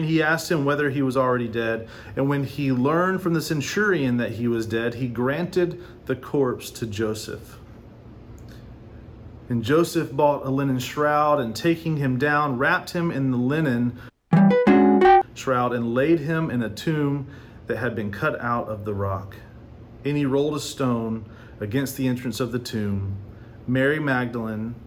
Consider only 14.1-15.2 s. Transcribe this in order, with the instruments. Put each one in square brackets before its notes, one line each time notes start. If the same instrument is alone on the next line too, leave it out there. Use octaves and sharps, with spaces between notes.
[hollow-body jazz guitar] E3 G3
B4
G#3 C#4 D4 F#4
F#4 G5